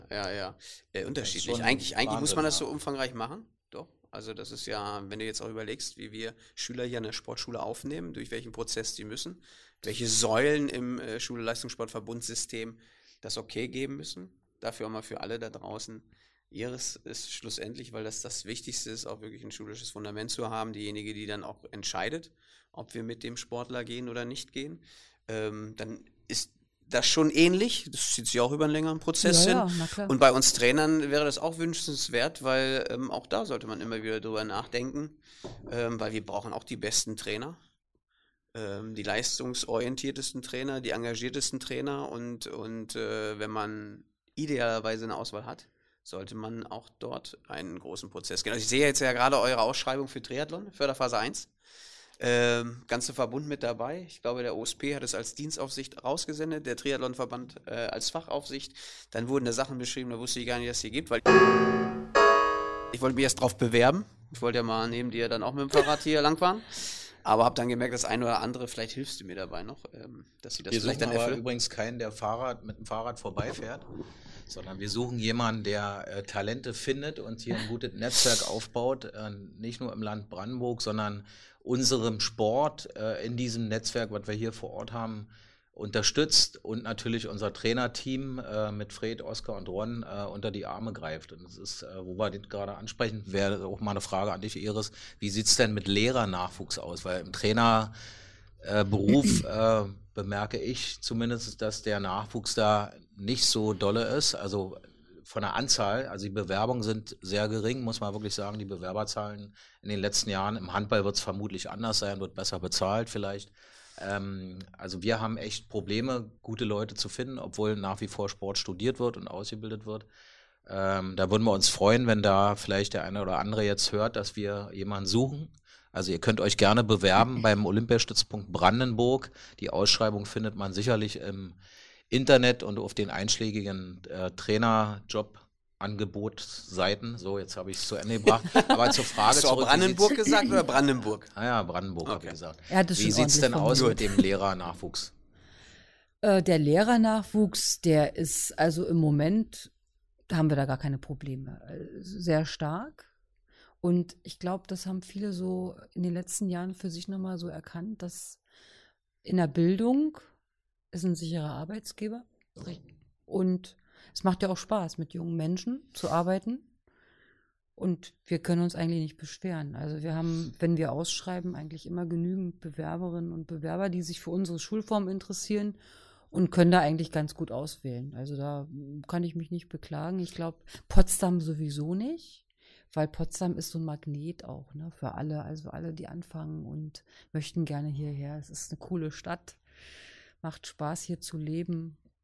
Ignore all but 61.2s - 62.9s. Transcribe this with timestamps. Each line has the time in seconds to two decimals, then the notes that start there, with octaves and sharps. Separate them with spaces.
61.26 A1 B2 D#3 D#4 F#4 G#5
62.15 D#4 E4 G#4 A#4 C#5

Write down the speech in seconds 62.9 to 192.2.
ich wollte mich erst drauf bewerben. Ich wollte ja mal neben dir dann auch mit dem Fahrrad hier lang fahren. Aber habe dann gemerkt, das eine oder andere, vielleicht hilfst du mir dabei noch, ähm, dass sie das Wir vielleicht dann aber erfüllen. übrigens keinen, der Fahrrad mit dem Fahrrad vorbeifährt, sondern wir suchen jemanden, der äh, Talente findet und hier ein gutes Netzwerk aufbaut, äh, nicht nur im Land Brandenburg, sondern unserem Sport äh, in diesem Netzwerk, was wir hier vor Ort haben, unterstützt und natürlich unser Trainerteam äh, mit Fred, Oskar und Ron äh, unter die Arme greift. Und das ist, äh, wo wir das gerade ansprechen, wäre auch mal eine Frage an dich, Iris. Wie sieht's denn mit Lehrernachwuchs aus? Weil im Trainerberuf äh, bemerke ich zumindest, dass der Nachwuchs da nicht so dolle ist. Also von der Anzahl, also die Bewerbungen sind sehr gering, muss man wirklich sagen. Die Bewerberzahlen in den letzten Jahren, im Handball wird es vermutlich anders sein, wird besser bezahlt vielleicht. Ähm, also wir haben echt Probleme, gute Leute zu finden, obwohl nach wie vor Sport studiert wird und ausgebildet wird. Ähm, da würden wir uns freuen, wenn da vielleicht der eine oder andere jetzt hört, dass wir jemanden suchen. Also ihr könnt euch gerne bewerben beim Olympiastützpunkt Brandenburg. Die Ausschreibung findet man sicherlich im Internet und auf den einschlägigen äh, Trainerjob Angebotsseiten. So, jetzt habe ich es zu Ende gebracht. Aber zur Frage Hast du zurück, Brandenburg gesagt oder Brandenburg? Ah ja, Brandenburg okay. habe ich gesagt. Wie sieht es denn aus mit dem Lehrernachwuchs? Äh, der Lehrernachwuchs, der ist also im Moment, da haben wir da gar keine Probleme. Äh, sehr stark. Und ich glaube, das haben viele so in den letzten Jahren für sich nochmal so erkannt, dass in der Bildung ist ein sicherer Arbeitsgeber. Und es macht ja auch Spaß, mit jungen Menschen zu arbeiten. Und wir können uns eigentlich nicht beschweren. Also wir haben, wenn wir ausschreiben, eigentlich immer genügend Bewerberinnen und Bewerber, die sich für unsere Schulform interessieren und können da eigentlich ganz gut auswählen. Also da kann ich mich nicht beklagen. Ich glaube, Potsdam sowieso nicht, weil Potsdam ist so ein Magnet auch, ne, für alle, also alle, die anfangen und möchten gerne hierher. Es ist eine coole Stadt, macht Spaß hier zu leben